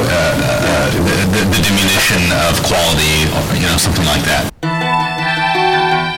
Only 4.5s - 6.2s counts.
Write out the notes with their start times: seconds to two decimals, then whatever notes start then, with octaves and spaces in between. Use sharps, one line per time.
4.63 E3 A5
4.81 B3
5.00 E3
5.18 E3 G5
5.37 E3
5.55 F#4
5.73 E2 G5
5.91 E2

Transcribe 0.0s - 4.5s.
uh, the the diminution of quality, you know, something like that.